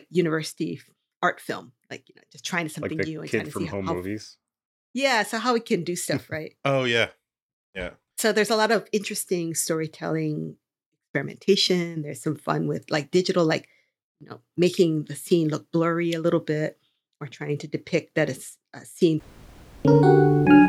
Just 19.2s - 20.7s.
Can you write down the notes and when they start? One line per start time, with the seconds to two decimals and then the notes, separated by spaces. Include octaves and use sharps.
19.85 D3 C#4 A#4
20.03 F#4 G4 F#5
20.47 F#3 D4 G#5 F6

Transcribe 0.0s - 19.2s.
a university art film, like you know, just trying Like something the new and trying to from see home how, movies. Yeah, so how we can do stuff, right? Oh yeah, yeah, So there's a lot of interesting storytelling experimentation. There's some fun with like digital, like, you know, making the scene look blurry a little bit or trying to depict that it's a scene